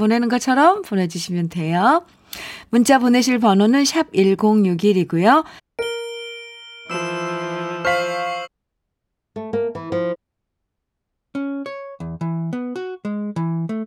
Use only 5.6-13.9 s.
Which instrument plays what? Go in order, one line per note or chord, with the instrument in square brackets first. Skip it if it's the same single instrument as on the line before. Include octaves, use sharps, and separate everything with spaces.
[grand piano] A#4 [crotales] D7 G7
[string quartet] E3 F3 [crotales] E6 E7
[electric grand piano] C5 F5 [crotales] C#6 C7 F#7 [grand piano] F6 B6
[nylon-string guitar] A3
A#3
E3
F3
[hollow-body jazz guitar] C#4
C#5
E2
E3
B3
F#4
G#3
E3
A3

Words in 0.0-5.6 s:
보내는 것처럼 보내주시면 돼요. 문자 보내실 번호는 샵 1061이고요.